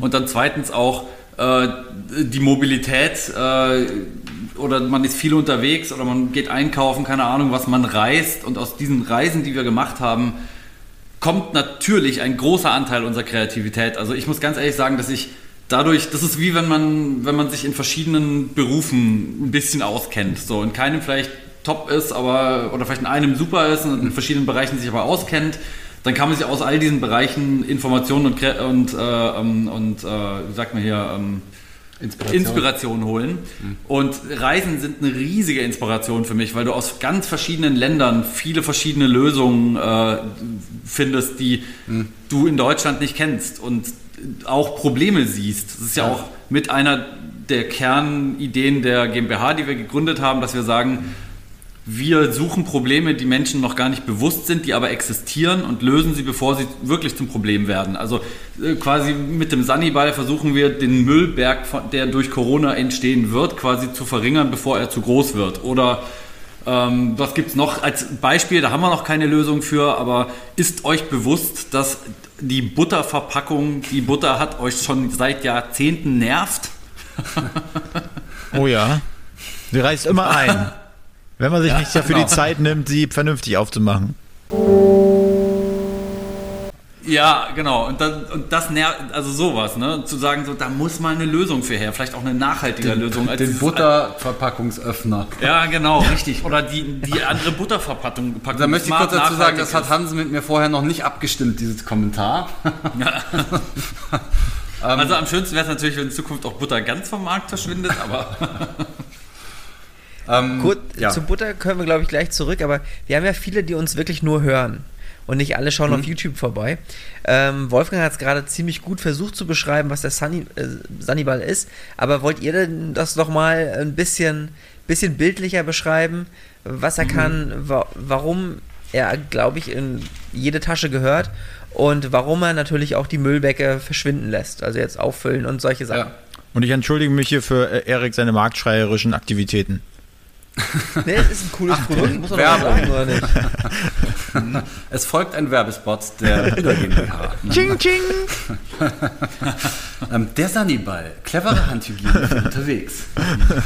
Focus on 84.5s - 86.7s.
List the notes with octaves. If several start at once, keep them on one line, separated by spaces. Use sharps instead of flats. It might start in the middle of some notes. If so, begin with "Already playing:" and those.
Already playing: G3 A3
G3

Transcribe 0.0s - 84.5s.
Mhm. Und dann zweitens auch äh, die Mobilität äh, oder man ist viel unterwegs oder man geht einkaufen, keine Ahnung, was man reist. Und aus diesen Reisen, die wir gemacht haben, kommt natürlich ein großer Anteil unserer Kreativität. Also ich muss ganz ehrlich sagen, dass ich dadurch, das ist wie wenn man, wenn man sich in verschiedenen Berufen ein bisschen auskennt. So in keinem vielleicht top ist, aber oder vielleicht in einem super ist und in verschiedenen Bereichen sich aber auskennt dann kann man sich aus all diesen Bereichen Informationen und, und, äh, ähm, und äh, wie sagt man hier, ähm, Inspiration. Inspiration. holen. Mhm. Und Reisen sind eine riesige Inspiration für mich, weil du aus ganz verschiedenen Ländern viele verschiedene Lösungen äh, findest, die mhm. du in Deutschland nicht kennst und auch Probleme siehst. Das ist ja, ja auch mit einer der Kernideen der GmbH, die wir gegründet haben, dass wir sagen, wir suchen Probleme, die Menschen noch gar nicht bewusst sind, die aber existieren und lösen sie, bevor sie wirklich zum Problem werden. Also äh, quasi mit dem Sunnyball versuchen wir den Müllberg, der durch Corona entstehen wird, quasi zu verringern, bevor er zu groß wird. Oder ähm, was gibt es noch als Beispiel? Da haben wir noch keine Lösung für, aber ist euch bewusst, dass die Butterverpackung, die Butter hat, euch schon seit Jahrzehnten nervt? oh ja. Sie reißt immer ein. Wenn man sich ja, nicht dafür genau. die Zeit nimmt, sie vernünftig aufzumachen.